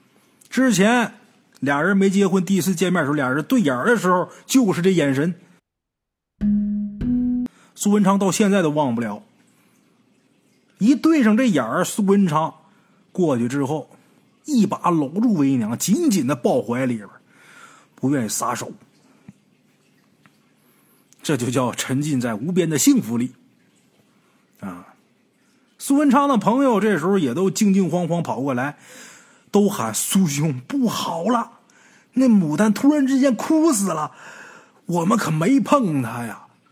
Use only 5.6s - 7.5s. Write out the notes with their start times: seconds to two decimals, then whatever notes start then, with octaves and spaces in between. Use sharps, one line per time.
6.41 G#3
7.01 B3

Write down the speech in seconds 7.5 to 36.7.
苏文昌到现在都忘不了。一对上这眼儿，苏文昌过去之后，一把搂住微娘，紧紧的抱怀里边，不愿意撒手。这就叫沉浸在无边的幸福里。啊，苏文昌的朋友这时候也都惊惊慌慌跑过来，都喊苏兄不好了。那牡丹突然之间哭死了，我们可没碰它呀，